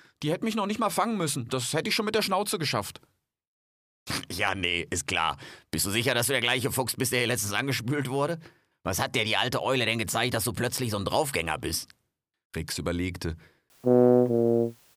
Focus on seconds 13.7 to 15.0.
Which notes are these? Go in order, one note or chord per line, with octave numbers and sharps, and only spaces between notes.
B2
A#2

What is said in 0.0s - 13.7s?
Die hätten mich noch nicht mal fangen müssen. Das hätte ich schon mit der Schnauze geschafft. Ja, nee, ist klar. Bist du sicher, dass du der gleiche Fuchs bist, der hier letztens angespült wurde? Was hat dir die alte Eule denn gezeigt, dass du plötzlich so ein Draufgänger bist? Rix überlegte.